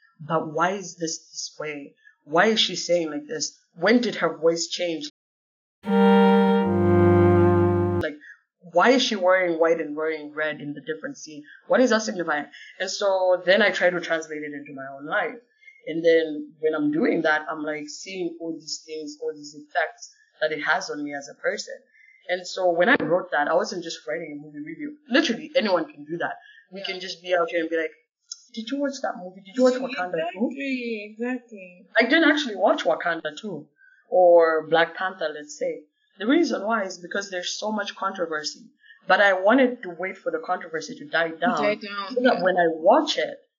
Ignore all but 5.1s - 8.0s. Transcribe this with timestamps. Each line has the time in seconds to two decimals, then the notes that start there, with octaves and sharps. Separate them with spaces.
5.88 G3 A#4
6.66 G2 F3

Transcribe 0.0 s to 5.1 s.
but why is this this way? Why is she saying like this? When did her voice change?